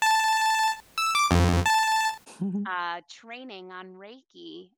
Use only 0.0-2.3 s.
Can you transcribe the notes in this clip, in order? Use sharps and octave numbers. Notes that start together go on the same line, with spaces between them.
A5
E6
D6
F2
A5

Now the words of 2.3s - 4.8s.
uh, training on Reiki.